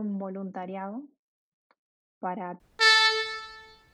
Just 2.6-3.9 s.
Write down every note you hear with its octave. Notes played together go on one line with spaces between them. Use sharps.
A4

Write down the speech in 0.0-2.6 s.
un voluntariado, para